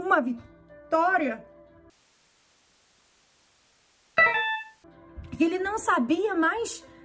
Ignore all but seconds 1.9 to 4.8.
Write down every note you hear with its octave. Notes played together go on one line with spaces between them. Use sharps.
E5
A#4
A5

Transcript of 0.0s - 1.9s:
Uma vitória